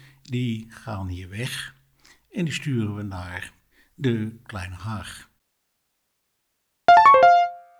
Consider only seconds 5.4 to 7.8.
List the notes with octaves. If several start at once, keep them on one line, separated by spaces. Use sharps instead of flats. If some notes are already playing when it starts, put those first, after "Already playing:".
F5
A5
C#6
C5
F5